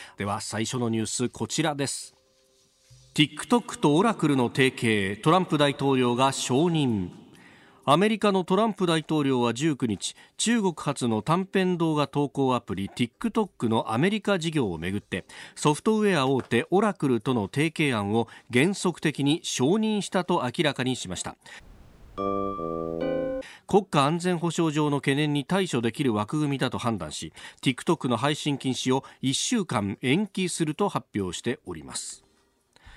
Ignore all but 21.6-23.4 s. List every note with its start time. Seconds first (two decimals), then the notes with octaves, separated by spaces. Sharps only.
22.18 G2 D6
22.58 E2
23.01 C#4 C5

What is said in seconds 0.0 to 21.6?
では最初のニュースこちらです。TikTok とオラクルの提携トランプ大統領が承認。アメリカのトランプ大統領は19日中国発の短編動画投稿アプリ TikTok のアメリカ事業をめぐって ソフトウェア大手オラクルとの提携案を原則的に承認したと明らかにしました。